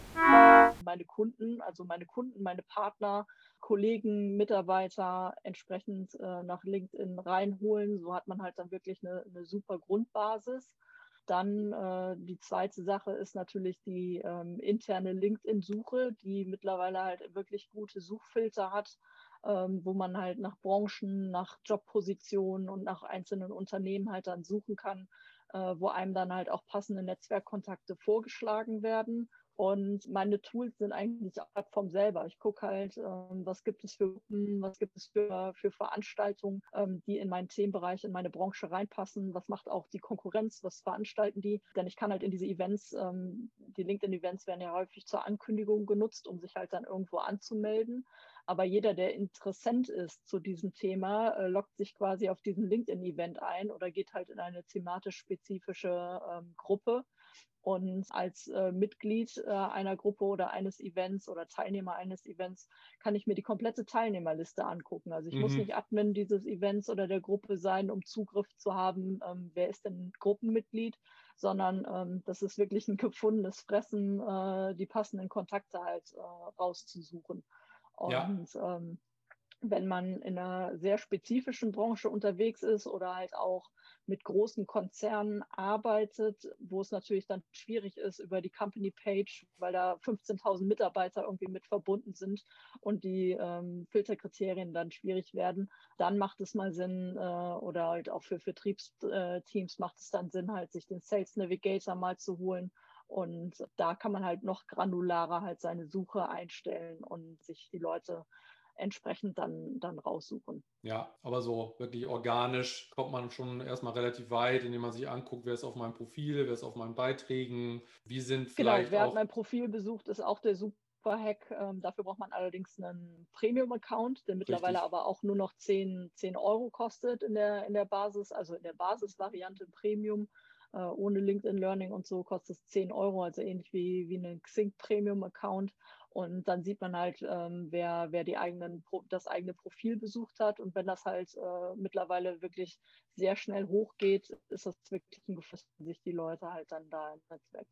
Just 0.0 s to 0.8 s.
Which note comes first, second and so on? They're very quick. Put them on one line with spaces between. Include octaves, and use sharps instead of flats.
E4 F#4 C#4 A#3